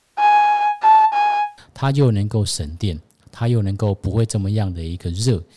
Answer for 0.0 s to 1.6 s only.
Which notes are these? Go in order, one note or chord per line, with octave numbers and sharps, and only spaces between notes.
G#5
A5
G#5